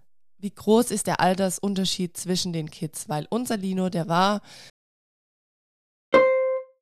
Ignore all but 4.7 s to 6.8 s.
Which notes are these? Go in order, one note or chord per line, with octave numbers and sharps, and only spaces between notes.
C5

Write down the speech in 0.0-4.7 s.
wie groß ist der Altersunterschied zwischen den Kids. Weil unser Lino, der war